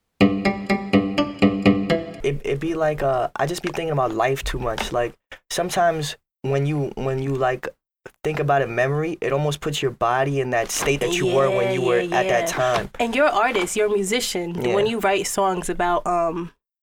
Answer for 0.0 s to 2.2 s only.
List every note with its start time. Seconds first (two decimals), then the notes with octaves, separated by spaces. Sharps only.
0.21 G2
0.45 G3
0.70 G3
0.94 G2
1.18 D4
1.42 G2
1.66 G2
1.90 E3